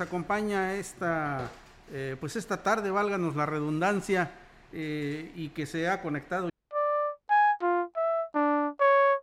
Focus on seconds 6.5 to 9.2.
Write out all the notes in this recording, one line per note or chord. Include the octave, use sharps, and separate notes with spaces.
D5
G#5
F4
E5
D4
C#5